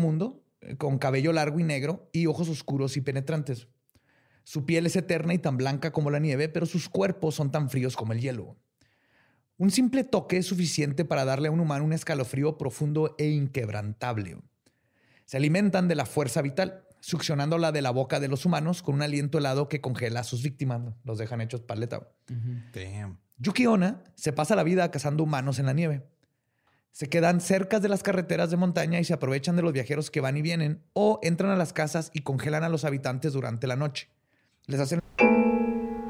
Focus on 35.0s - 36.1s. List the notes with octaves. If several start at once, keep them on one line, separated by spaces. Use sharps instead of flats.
A3 A#3 B4 G#5 D7 E7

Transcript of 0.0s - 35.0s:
mundo, eh, con cabello largo y negro y ojos oscuros y penetrantes. Su piel es eterna y tan blanca como la nieve, pero sus cuerpos son tan fríos como el hielo. Un simple toque es suficiente para darle a un humano un escalofrío profundo e inquebrantable. Se alimentan de la fuerza vital, succionándola de la boca de los humanos con un aliento helado que congela a sus víctimas. Los dejan hechos paleta. Damn. Yuki Onna se pasa la vida cazando humanos en la nieve. Se quedan cerca de las carreteras de montaña y se aprovechan de los viajeros que van y vienen o entran a las casas y congelan a los habitantes durante la noche. Les hacen